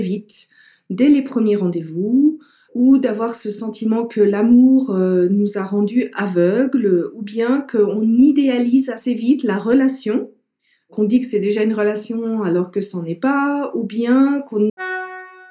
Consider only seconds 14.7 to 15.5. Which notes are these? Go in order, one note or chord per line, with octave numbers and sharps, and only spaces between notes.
F#4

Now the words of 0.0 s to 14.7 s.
vite dès les premiers rendez-vous ou d'avoir ce sentiment que l'amour euh, nous a rendus aveugles ou bien qu'on idéalise assez vite la relation qu'on dit que c'est déjà une relation alors que c'en est pas, ou bien qu'on